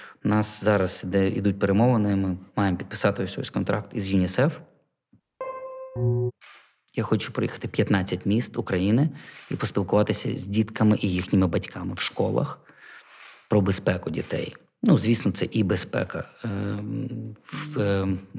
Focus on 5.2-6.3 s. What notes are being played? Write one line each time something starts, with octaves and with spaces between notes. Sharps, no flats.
C5
A#2 F#4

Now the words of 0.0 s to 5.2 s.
У нас зараз іде, ідуть перемовини. Ми маємо підписати ось ось контракт із ЮНІСЕФ.